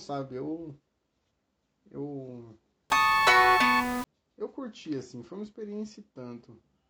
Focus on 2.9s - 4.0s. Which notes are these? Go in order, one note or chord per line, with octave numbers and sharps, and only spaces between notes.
A5 C#6 D#6
F#4 B4 E6
B3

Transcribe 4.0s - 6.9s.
Eu curti, assim. Foi uma experiência tanto,